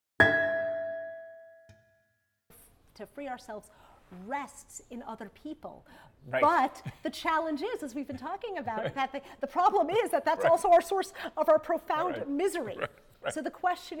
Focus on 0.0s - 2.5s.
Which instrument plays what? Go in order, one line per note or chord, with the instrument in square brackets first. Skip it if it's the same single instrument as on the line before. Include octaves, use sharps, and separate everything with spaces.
[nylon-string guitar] E5 [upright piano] G#6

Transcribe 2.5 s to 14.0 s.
f- to free ourselves rests in other people. Right. But the challenge is, as we've been talking about, that the, the problem is that that's also our source of our profound Right. misery. Right. Right. So the question